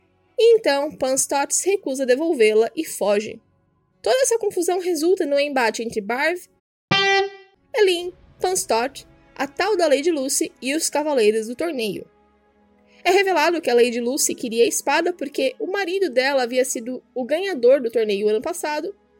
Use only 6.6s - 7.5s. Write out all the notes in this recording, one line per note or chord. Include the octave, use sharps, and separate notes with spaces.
G4